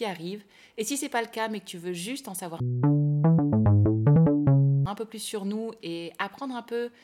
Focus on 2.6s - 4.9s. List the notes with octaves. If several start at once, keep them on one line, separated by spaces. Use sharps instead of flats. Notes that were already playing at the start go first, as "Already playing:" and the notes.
Already playing: B2
D3
E3
D3
A2
G#2
A2
D3
E3
D3
C#3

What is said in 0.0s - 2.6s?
arrivent. Et si c'est pas le cas, mais que tu veux juste en savoir